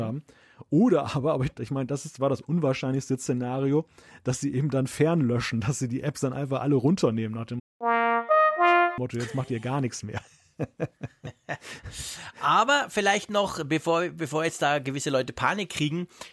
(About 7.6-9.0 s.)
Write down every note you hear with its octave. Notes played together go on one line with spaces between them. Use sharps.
A#3
D#5
F4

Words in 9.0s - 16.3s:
Motto, jetzt macht ihr gar nichts mehr. Aber vielleicht noch, bevor, bevor jetzt da gewisse Leute Panik kriegen,